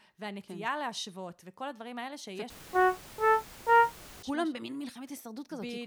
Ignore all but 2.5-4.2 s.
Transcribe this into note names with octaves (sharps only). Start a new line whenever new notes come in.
F#4
A4
A#4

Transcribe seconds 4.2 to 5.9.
וכולם משהו- במין מלחמת הישרדות כזאת, כי בדיוק.